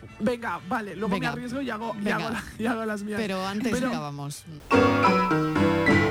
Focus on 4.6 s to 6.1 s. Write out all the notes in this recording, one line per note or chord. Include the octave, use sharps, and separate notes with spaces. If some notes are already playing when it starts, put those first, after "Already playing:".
G#1 B3 C#4 A#4 C#6 E7
F#3 B4 B5 E6 D7
D#3
G2 E3
G1 A2 D3 B6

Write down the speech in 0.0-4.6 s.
Venga, vale, luego Venga. me arriesgo y hago, y hago, y hago las mías. Pero antes Pero acabamos.